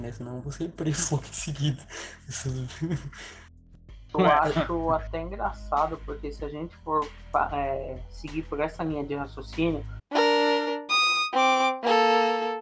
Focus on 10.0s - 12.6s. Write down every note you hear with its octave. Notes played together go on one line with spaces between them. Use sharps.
D4 A#4
D#6
C4 D6
A#3 A4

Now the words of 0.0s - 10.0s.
né? Senão eu vou ser preso logo em seguida. Isso- Eu acho até engraçado, porque se a gente for é, seguir por essa linha de raciocínio,